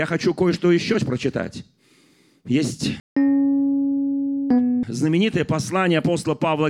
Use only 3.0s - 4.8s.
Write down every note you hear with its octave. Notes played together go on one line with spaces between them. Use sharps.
C#4
B3